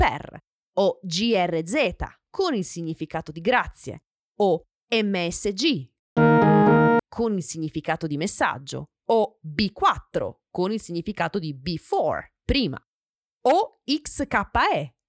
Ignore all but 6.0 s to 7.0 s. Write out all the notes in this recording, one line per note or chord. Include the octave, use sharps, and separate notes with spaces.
D#3 A#3 A#4
D#3 G#3 G#4
D#3 A#3 A#4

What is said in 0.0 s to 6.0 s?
per, o GRZ con il significato di grazie, o MSG